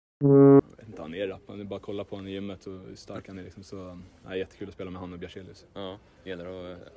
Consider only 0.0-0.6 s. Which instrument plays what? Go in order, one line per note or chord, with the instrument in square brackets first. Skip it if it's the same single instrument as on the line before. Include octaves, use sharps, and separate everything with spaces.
[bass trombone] C#3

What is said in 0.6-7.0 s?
Jag vet inte, han är rapp. Det är bara att kolla på honom i gymmet och hur stark han är. Liksom. Så, ja, jättekul att spela med honom och Bjärselius. Ja, det gäller att